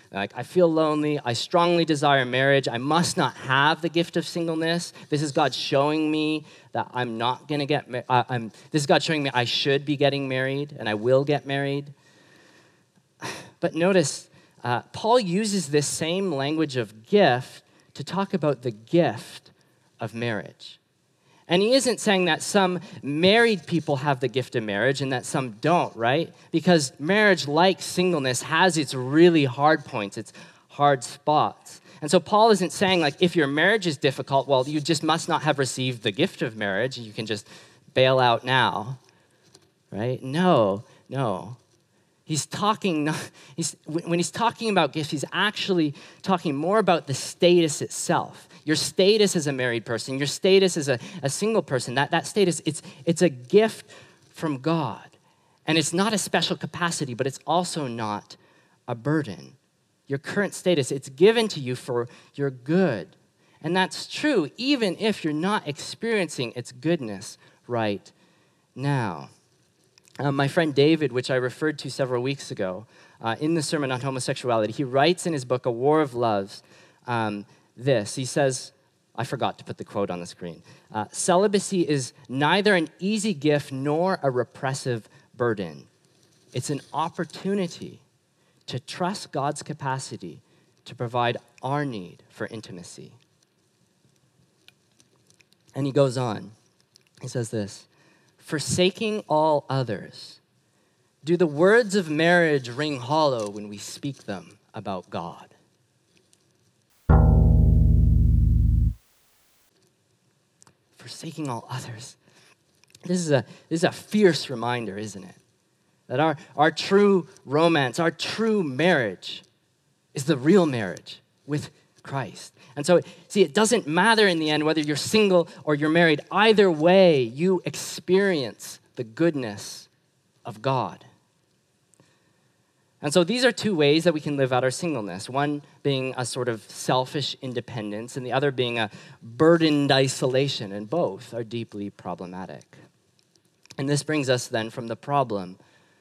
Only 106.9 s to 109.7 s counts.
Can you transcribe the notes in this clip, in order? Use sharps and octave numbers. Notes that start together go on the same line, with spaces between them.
A1 D#2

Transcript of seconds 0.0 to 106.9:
Like I feel lonely. I strongly desire marriage. I must not have the gift of singleness. This is God showing me that I'm not gonna get. married. uh, I'm. This is God showing me I should be getting married, and I will get married. But notice, uh, Paul uses this same language of gift to talk about the gift of marriage. And he isn't saying that some married people have the gift of marriage and that some don't, right? Because marriage, like singleness, has its really hard points, its hard spots. And so Paul isn't saying, like, if your marriage is difficult, well, you just must not have received the gift of marriage. You can just bail out now, right? No, no. He's talking, he's, when he's talking about gifts, he's actually talking more about the status itself. Your status as a married person, your status as a, a single person, that, that status, it's, it's a gift from God. And it's not a special capacity, but it's also not a burden. Your current status, it's given to you for your good. And that's true even if you're not experiencing its goodness right now. Uh, my friend David, which I referred to several weeks ago uh, in the sermon on homosexuality, he writes in his book, A War of Loves, um, this. He says, I forgot to put the quote on the screen. Uh, Celibacy is neither an easy gift nor a repressive burden. It's an opportunity to trust God's capacity to provide our need for intimacy. And he goes on. He says this forsaking all others. Do the words of marriage ring hollow when we speak them about God?